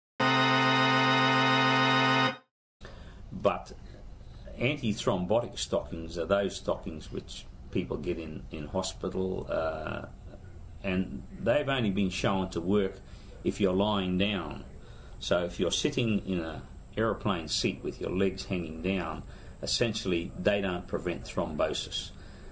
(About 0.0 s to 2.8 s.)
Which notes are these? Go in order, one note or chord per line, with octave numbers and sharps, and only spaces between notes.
C3 A3 C4 F#5 A#5 D#6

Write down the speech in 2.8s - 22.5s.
But anti-thrombotic stockings are those stockings which people get in in hospital, uh, and they've only been shown to work if you're lying down. So if you're sitting in an aeroplane seat with your legs hanging down, essentially they don't prevent thrombosis.